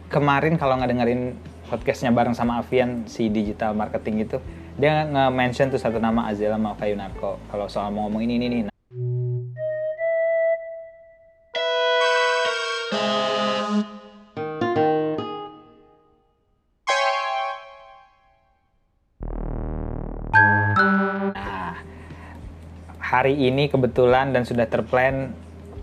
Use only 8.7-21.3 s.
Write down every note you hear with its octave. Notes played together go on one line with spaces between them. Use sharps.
B2
D#5
E5
B4 E5
C#6 G6 E7
A#4
G#3 C5 E5 D#6
D#3
F4
D#3
G#4
C#5 E5 G5 G#5 C6 C#6
D#1
G#2 A5 G6 G#6
G3 E6 F#6